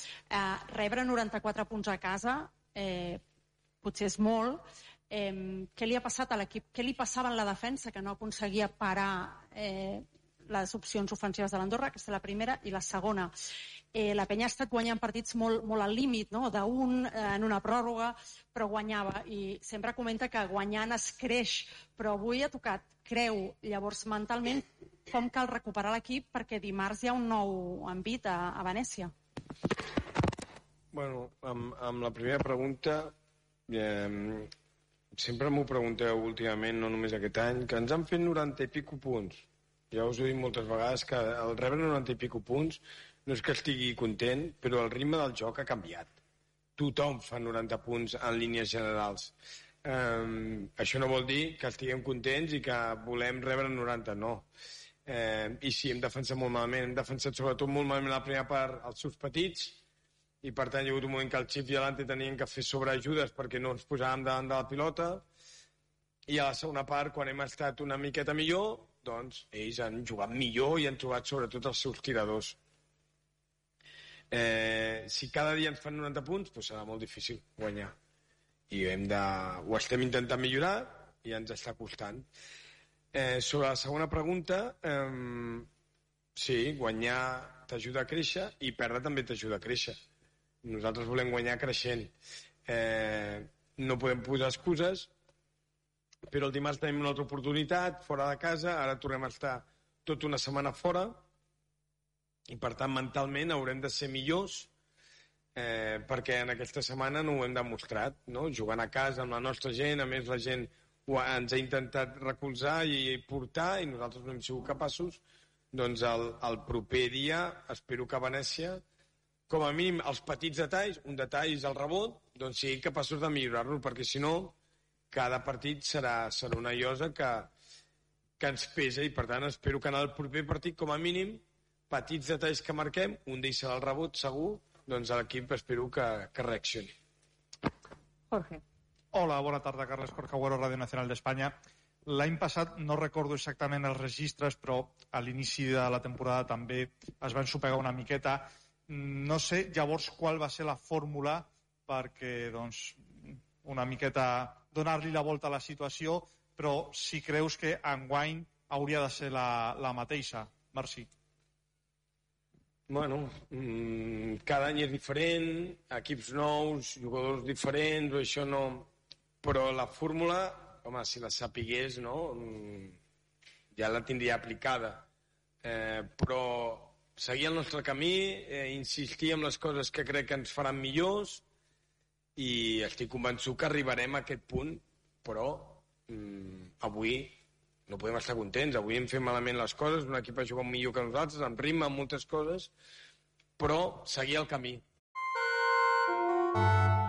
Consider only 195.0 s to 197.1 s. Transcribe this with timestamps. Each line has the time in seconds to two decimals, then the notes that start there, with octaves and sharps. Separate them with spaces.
195.15 C6
195.35 A#4 C5 F#6
196.07 F4
196.28 F#4
196.54 G2 A4 E5 F#5